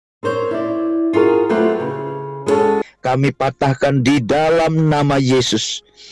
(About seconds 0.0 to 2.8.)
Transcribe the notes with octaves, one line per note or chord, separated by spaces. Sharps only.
C4 A#4 C5 C#5
E4 D5
F4 F#4 G#4 A#4
F#3 A3 C4 F4 G4 B4
C#3
G#3 B3 C#4 F#4 A4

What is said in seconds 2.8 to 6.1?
kami patahkan di dalam nama Yesus.